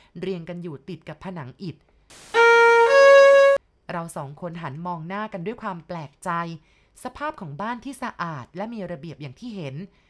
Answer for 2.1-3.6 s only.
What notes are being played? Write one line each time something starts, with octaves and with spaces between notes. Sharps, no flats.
A#4
C#5